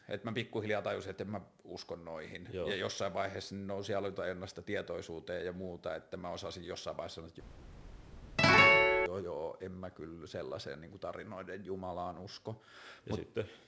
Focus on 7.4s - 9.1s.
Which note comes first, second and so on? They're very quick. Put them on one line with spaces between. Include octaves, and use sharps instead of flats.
E5 E4 F#4 A4 C#5